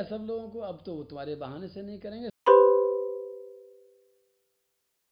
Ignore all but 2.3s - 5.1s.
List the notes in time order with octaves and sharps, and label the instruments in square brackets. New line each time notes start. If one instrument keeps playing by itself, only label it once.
[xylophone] G4 B4 C5 B5 C6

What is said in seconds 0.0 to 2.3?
सब लोगों को, अब तो वो तुम्हारे बहाने से नहीं करेंगे,